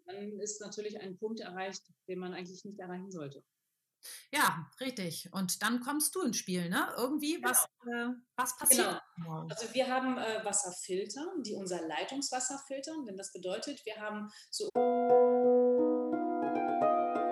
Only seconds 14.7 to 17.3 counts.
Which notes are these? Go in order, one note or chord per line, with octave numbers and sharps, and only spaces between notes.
B3 F5
B3
B3
D#4
F4
F4 G#5
G5
F5
F4 D#5
F4 F5